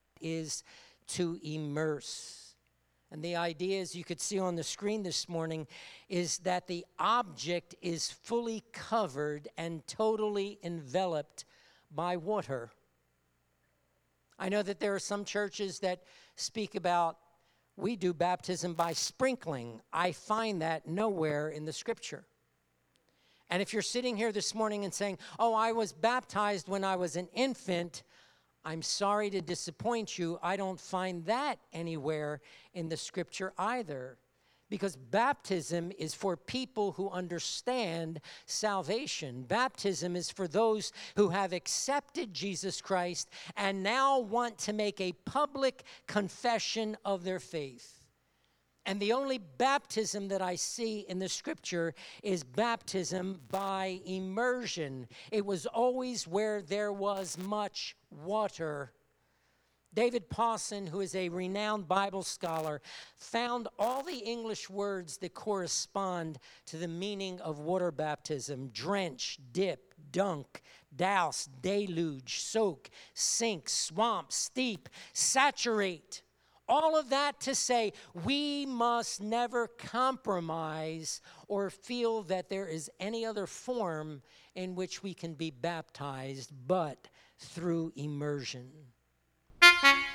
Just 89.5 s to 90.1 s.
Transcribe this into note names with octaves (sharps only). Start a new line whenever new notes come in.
F4
C#4